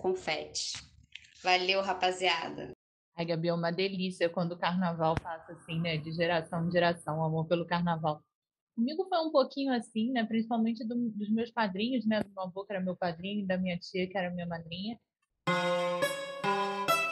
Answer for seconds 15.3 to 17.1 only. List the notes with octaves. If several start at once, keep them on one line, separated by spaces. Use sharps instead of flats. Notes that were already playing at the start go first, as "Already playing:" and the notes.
F3
C#5
G3
E5